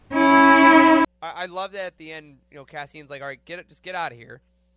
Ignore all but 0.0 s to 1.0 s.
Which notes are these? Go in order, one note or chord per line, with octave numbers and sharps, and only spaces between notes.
C#4 E4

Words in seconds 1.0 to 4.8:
I, I love that at the end. You know, Cassian's like, "All right, get it, just get out of here."